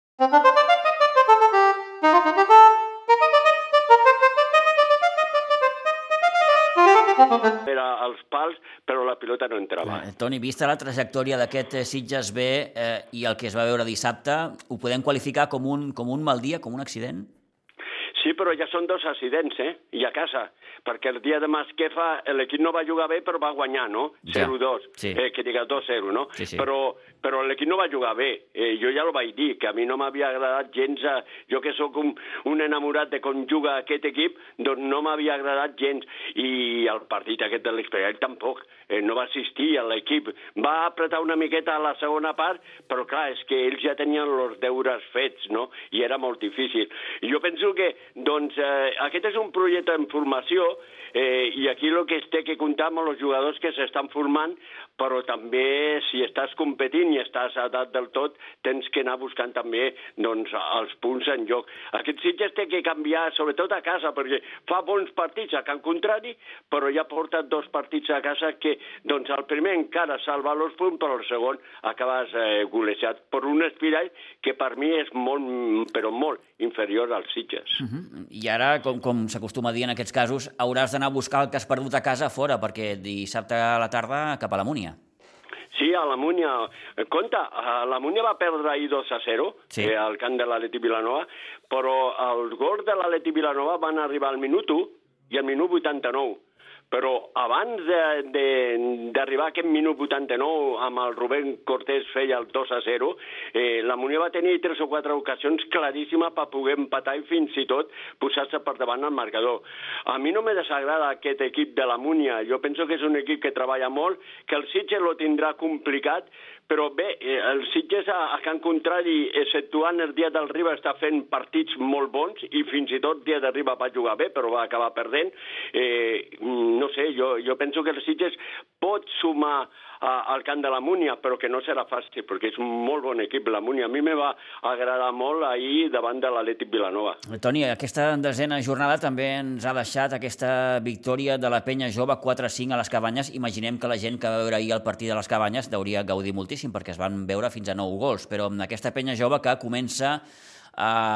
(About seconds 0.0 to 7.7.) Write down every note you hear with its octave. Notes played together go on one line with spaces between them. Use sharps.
C4
D4
C5
D5
F5
D#5
D5
C5
A4
A4
G4
D#4
F4
D#4
G4
A4
A#4
D#5
D5
D#5
D5
A#4
C5
C5
D5
D#5
D#5
D5
D5
F5
D#5
D5
D5
C5
D#5
D#5
F5
F5
D#5
D5
D#5
F4
G4
A4
G4
C4
A#3
A3